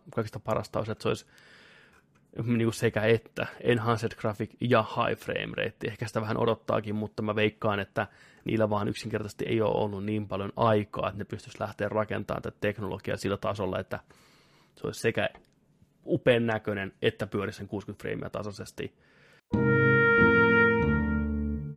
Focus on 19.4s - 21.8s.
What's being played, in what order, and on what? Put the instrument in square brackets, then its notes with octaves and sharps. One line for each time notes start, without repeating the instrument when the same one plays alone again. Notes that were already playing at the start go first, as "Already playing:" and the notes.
[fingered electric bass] G#2 C3 [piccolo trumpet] A#4
[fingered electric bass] F2 A2
D2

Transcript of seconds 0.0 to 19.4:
kaikista parasta olisi, että se olisi niin kuin sekä että Enhanced Graphic ja High Frame Rate. Ehkä sitä vähän odottaakin, mutta mä veikkaan, että niillä vaan yksinkertaisesti ei ole ollut niin paljon aikaa, että ne pystyisi lähteä rakentamaan tätä teknologiaa sillä tasolla, että se olisi sekä upean näköinen, että pyörisi sen 60 freimiä tasaisesti.